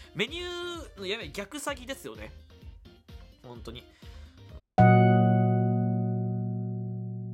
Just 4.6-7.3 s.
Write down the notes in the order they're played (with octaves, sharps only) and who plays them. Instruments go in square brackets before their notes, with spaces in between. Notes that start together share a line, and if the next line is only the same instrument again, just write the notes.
[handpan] A#2 F#3 D#5 F#5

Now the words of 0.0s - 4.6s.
メニューのやめ逆詐欺ですよね。本当に。